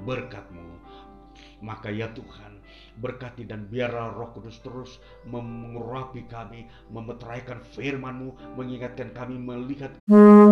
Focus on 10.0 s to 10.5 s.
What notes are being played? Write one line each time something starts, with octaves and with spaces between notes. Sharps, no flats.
G#3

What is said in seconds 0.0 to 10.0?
berkat-Mu. Maka ya Tuhan, berkati dan biarlah roh kudus terus mengurapi kami, memeteraikan firman-Mu, mengingatkan kami melihat